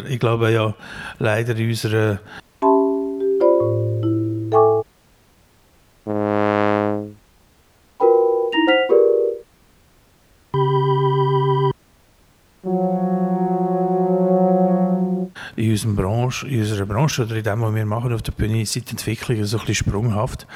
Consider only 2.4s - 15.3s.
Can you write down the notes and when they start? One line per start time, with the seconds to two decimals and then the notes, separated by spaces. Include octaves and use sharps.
2.62 C#4 G4 E5 A5 B5 C6
3.21 G4
3.40 F4 C5 D5 B5
3.60 A2
4.03 E4
4.52 A4 E5 G5 G#5 C#6 D6
6.07 G#2
8.00 F4 F#4 A#4 B4 G5 B5
8.52 D#4 E4 A#5 A#6 F7
8.67 C5 F#5 F6 B6 F7
8.89 F4 G4 G#4 A#4 B4 D5
10.54 C#3 G4 B5 G6
12.66 F3 F#3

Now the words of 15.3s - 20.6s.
in unserer Branche, in unserer Branche oder in dem, was wir machen auf der Bühne, sind Entwicklungen so ein bisschen sprunghaft.